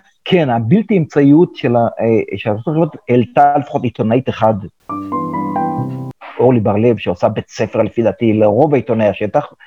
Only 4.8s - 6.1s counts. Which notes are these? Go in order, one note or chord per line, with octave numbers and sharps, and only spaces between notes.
G2 D6
E3 B3 C6
G2 B5
E3 B3 G5
C3